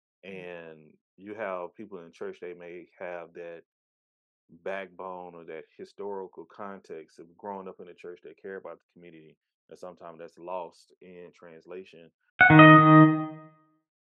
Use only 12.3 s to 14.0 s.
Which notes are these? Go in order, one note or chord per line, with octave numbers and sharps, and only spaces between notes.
F#5
D#3
D#5
D#3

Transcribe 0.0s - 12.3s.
Mhm. and you have people in church they may have that backbone or that historical context of growing up in a church that care about the community, and sometimes that's lost in translation